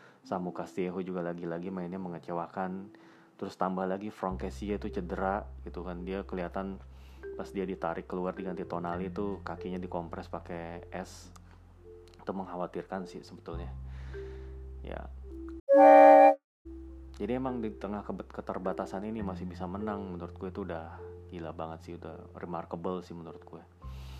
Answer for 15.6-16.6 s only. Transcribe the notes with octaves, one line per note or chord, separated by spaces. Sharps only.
D4 C#5 D#5 G5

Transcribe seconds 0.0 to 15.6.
Samu Castillejo juga lagi-lagi mainnya mengecewakan. Terus tambah lagi Frank itu cedera gitu kan. Dia kelihatan pas dia ditarik keluar diganti Tonali itu kakinya dikompres pakai es. Itu mengkhawatirkan sih sebetulnya. Ya.